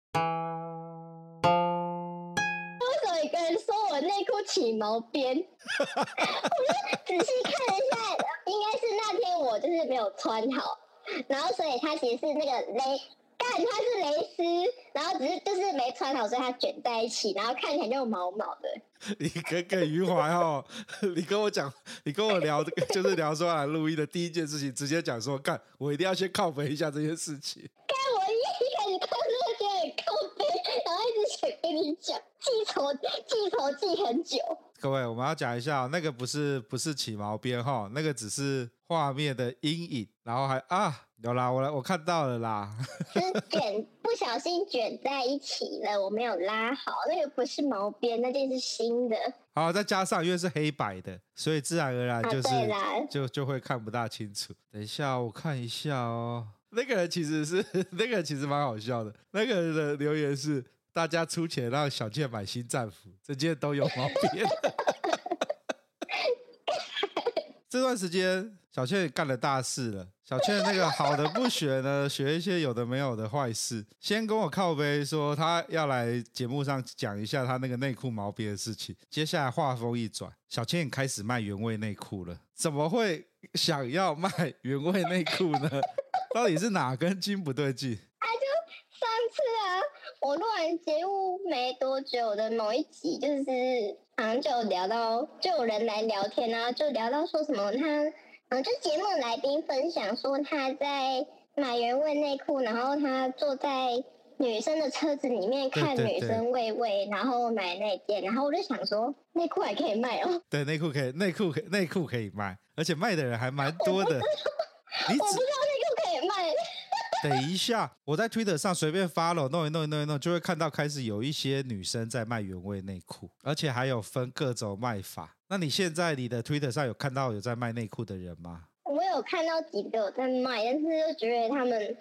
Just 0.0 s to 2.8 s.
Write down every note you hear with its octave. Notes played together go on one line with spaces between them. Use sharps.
E3
F3
G#5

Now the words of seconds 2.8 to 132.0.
什么有个人说我内裤起毛边？我就仔细看了一下，应该是那天我就是没有穿好，然后所以它其实是那个勒。但它是蕾丝，然后只是就是没穿好，所以它卷在一起，然后看起来就毛毛的。你耿耿于怀哦，你跟我讲，你跟我聊这个，就是聊说来录音的第一件事情，直接讲说，干，我一定要先靠北一下这件事情。干，我一一开始看那个就很靠北，然后一直想跟你讲，记仇记仇记很久。各位，我们要讲一下，那个不是不是起毛边哈，那个只是画面的阴影，然后还啊有啦，我来我看到了啦，是卷不小心卷在一起了，我没有拉好，那个不是毛边，那件是新的。好，再加上因为是黑白的，所以自然而然就是、啊、就就会看不大清楚。等一下我看一下哦，那个人其实是 那个人其实蛮好笑的，那个人的留言是。大家出钱让小倩买新战服，这件都有毛病。这段时间，小倩干了大事了。小倩那个好的不学呢，学一些有的没有的坏事。先跟我靠杯说，他要来节目上讲一下他那个内裤毛边的事情。接下来话锋一转，小倩开始卖原味内裤了。怎么会想要卖原味内裤呢？到底是哪根筋不对劲？上次啊，我录完节目没多久的某一集，就是好像就聊到，就有人来聊天啊，就聊到说什么他，嗯，就节目来宾分享说他在买原味内裤，然后他坐在女生的车子里面看女生喂喂，然后买那件，然后我就想说内裤还可以卖哦，对， 内裤可以，内裤可内裤可以卖，而且卖的人还蛮多的，你我不知道。等一下，我在 Twitter 上随便发了弄一弄一弄一弄，就会看到开始有一些女生在卖原味内裤，而且还有分各种卖法。那你现在你的 Twitter 上有看到有在卖内裤的人吗？我有看到几个有在卖，但是就觉得他们，